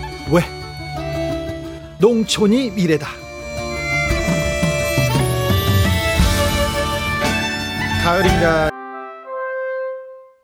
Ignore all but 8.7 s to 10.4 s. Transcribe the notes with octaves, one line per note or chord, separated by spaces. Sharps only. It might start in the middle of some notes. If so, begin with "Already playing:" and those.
Already playing: C4 G4
E5
C5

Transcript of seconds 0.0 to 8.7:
왜 농촌이 미래다 가을입니다.